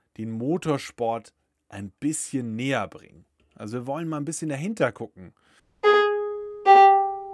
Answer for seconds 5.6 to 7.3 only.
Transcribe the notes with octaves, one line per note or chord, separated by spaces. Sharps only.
G#4
G4